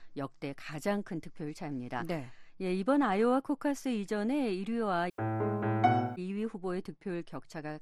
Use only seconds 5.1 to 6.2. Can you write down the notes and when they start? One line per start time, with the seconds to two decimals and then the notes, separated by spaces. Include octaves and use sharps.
5.18 A2
5.40 G#3
5.62 A2
5.84 B2 F#5